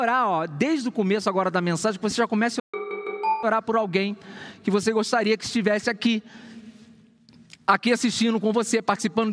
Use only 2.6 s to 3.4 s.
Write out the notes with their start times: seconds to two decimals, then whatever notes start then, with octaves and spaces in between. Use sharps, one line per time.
2.74 G#4
2.91 G#4
3.07 G#4
3.23 A5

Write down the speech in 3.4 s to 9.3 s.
a orar por alguém que você gostaria que estivesse aqui aqui assistindo com você, participando